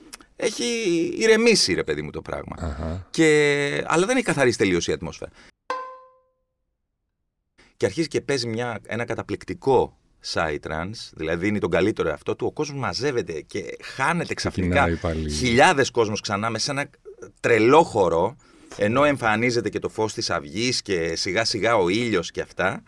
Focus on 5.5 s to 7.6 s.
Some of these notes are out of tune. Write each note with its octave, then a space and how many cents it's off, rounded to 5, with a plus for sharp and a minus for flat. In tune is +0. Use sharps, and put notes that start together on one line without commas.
C5 -25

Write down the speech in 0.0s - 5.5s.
έχει ηρεμήσει ρε παιδί μου το πράγμα. Αχα. Και, αλλά δεν έχει καθαρίσει τελείως η ατμόσφαιρα.